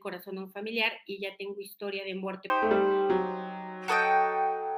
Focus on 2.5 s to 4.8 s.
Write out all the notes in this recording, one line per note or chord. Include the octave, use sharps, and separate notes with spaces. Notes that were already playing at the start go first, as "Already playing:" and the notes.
Already playing: D#4 G4 C5
A3
G3
F#3
F#4 A4 D#5 G5